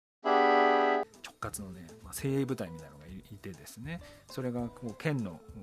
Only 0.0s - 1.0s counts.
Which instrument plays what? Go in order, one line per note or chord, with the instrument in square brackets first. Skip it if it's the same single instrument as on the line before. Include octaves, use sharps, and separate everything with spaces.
[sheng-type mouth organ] B3 D4 G4 G#4 E5 B5